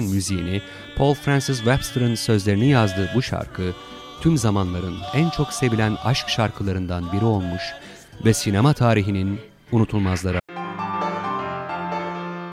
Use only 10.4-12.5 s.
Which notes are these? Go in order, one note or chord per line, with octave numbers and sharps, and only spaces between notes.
F3
G5 C6
G2
G2 A5 D6
F3
A4 D5
G2
D6
C3 G5 C6
F2
F2
F3 F5 A5
F3
A4 D5
F3
F3